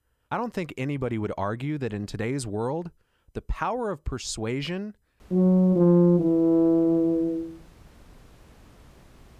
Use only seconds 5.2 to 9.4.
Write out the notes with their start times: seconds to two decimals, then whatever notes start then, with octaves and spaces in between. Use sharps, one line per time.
5.31 F#3
5.76 F3
6.19 E3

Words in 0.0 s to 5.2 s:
I don't think anybody would argue that in today's world, the power of persuasion